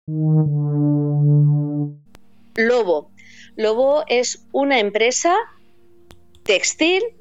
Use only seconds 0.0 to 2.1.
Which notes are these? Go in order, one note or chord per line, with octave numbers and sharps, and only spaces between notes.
D#3
D3